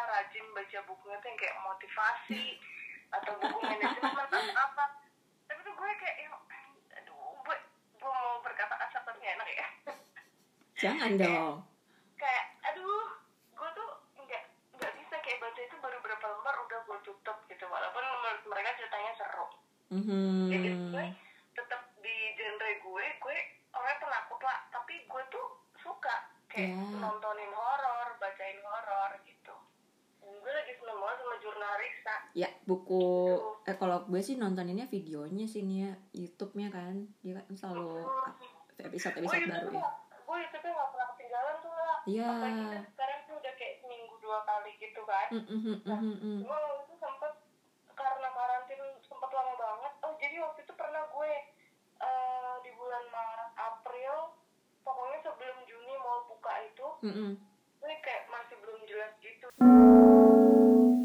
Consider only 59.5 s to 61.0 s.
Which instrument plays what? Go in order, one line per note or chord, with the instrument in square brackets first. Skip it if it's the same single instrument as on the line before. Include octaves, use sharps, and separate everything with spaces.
[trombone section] A3 C#4 [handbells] B3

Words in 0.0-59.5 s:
rajin baca bukunya tuh yang kayak motivasi atau buku manajemen atau apa. Tapi tuh gue kayak yang aduh gue gue mau berkata kasar tapi enak ya. Jangan dong. kayak aduh gue tuh nggak nggak bisa kayak baca itu baru berapa lembar udah gue tutup gitu. Walaupun menurut mereka ceritanya seru. Mhm. jadi gue tetap di genre gue gue orangnya penakut lah tapi gue tuh suka kayak Ya. nontonin horor bacain horor gitu. Dan gue lagi seneng banget sama jurnal Riksa ya buku eh kalau gue sih nontoninnya videonya sih nih ya YouTube-nya kan. Dia kan selalu episode gue episode itu baru ya. gue itu tuh nggak pernah ketinggalan tuh lah Iya. apalagi kan sekarang tuh udah kayak seminggu dua kali gitu kan. Mm, mm, mm, mm, mm, mm. cuma waktu itu sempet karena karantin sempet lama banget. Oh jadi waktu itu pernah gue eh, di bulan Maret April pokoknya sebelum Juni mau buka itu Mm, mm. gue kayak masih belum jelas gitu